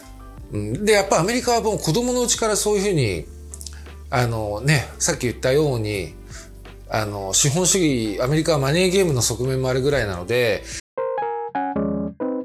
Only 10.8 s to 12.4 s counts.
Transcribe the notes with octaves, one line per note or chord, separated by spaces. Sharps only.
A#4 C5
A#4 G#5
C#4 F#5 G#5
D#2 F3 G#3 C#4 D5
C4 D#4 B4